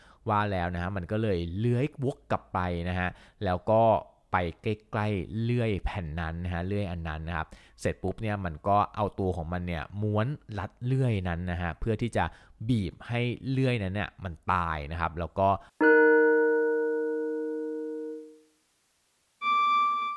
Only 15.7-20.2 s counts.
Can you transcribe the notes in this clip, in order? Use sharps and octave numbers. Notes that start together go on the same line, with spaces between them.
D#4 A#4 F#6
D6